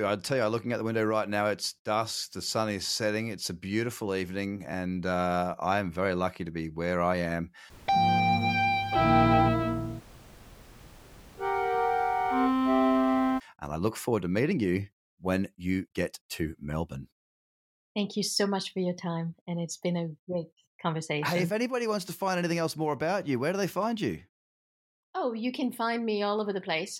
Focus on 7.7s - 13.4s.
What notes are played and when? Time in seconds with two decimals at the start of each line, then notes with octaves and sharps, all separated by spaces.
7.89 G#2 F3 A#3 G5
8.94 A#1 D#3 A#3 E4
11.40 G4 A#4 F#5
12.31 C4
12.67 G4 E5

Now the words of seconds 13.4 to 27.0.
And I look forward to meeting you when you get to Melbourne. Thank you so much for your time, and it's been a great conversation. Hey, if anybody wants to find anything else more about you, where do they find you? Oh, you can find me all over the place.